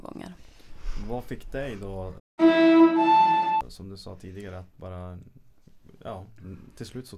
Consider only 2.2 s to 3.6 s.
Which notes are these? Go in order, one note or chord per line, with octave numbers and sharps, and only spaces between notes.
E4
A5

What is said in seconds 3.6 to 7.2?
som du sa tidigare, att bara Ja, till slut så